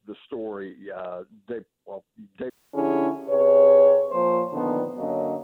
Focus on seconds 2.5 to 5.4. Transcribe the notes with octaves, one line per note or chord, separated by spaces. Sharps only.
F2 D3 C#4 E4 G4 G#4
C3 G#4 B4 C#5
A#2 F3 C5
A#2 D3 D#3 F3 B3
F#2 D3 F#3 A#3 C#4 D#5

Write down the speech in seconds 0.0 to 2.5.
the story uh, day well day